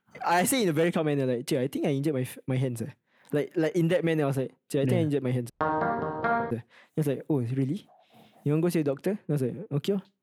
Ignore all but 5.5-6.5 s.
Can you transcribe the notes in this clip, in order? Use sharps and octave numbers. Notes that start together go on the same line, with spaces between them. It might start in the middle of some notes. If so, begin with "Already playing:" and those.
D#3
G3 A#3
D#3
G3 A#3